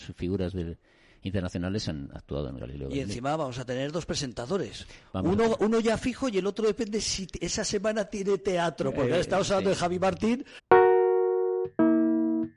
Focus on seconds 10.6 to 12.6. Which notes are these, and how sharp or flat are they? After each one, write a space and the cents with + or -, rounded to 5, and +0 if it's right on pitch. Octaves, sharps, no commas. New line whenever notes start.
F#4 +0 A#4 +0
A#3 +0 E4 -35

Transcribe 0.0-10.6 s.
figuras del, internacionales han actuado en Galileo Y encima vamos a tener dos presentadores. Vamos. Uno, uno ya fijo y el otro depende si esa semana tiene teatro. Porque Eh, estamos hablando de Javi Martín,